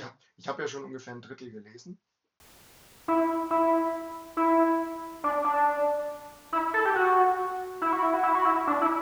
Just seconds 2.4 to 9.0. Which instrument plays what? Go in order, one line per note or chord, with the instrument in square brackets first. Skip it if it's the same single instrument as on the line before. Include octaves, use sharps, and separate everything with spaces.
[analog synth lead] E4
E4
E4
D4
D4
E4
A4
G4
F#4
E4
F#4
E4
F#4
E4
F#4
E4
D4
E4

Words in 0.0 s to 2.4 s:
habe ich hab ja schon ungefähr ein Drittel gelesen.